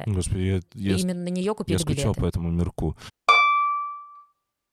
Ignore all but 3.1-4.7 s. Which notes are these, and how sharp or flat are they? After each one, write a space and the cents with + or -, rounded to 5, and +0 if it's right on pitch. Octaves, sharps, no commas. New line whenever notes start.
D6 -15